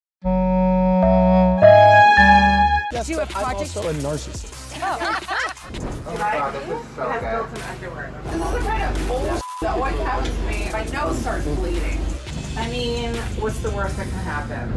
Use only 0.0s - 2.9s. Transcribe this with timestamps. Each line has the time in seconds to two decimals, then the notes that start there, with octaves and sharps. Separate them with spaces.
0.24 F#1 F#3
1.03 B1 E5
1.62 G#2 D#5 E5 G#5
2.17 D2 G3 A6